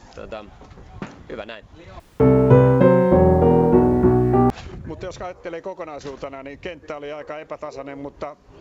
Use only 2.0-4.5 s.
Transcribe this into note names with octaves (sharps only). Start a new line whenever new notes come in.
C2 A4
C3 B4
F#3 C5
E1 C#5
E2 A#4
B1 F#4
B1 F#4
B2 G4